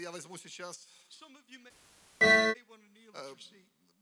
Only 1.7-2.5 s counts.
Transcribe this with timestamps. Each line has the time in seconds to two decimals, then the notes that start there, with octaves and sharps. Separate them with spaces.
2.21 A2 A3 B6